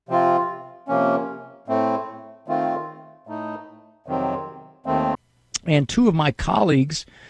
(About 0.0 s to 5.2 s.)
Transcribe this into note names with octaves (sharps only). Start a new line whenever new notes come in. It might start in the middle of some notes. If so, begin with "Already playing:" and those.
C3 F3 C4 F4
C3 F3 A#3 C#4
A2 A3 C4
D#3 A3 C4 F4
A2 A3 D#4
F2 C3 D#3 F#3 C4
D#2 D#3 A3 C4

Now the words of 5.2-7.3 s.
and two of my colleagues,